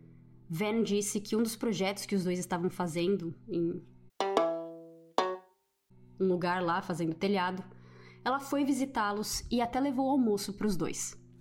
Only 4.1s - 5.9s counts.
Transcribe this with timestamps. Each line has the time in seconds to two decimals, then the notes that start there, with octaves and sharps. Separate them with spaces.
4.20 G3
4.37 E3
5.18 F#3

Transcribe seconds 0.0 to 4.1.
Van disse que um dos projetos que os dois estavam fazendo em